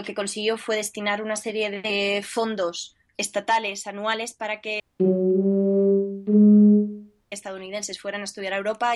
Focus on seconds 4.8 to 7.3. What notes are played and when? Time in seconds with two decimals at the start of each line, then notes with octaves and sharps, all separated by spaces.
5.00 F#3
5.33 G3
6.28 G#3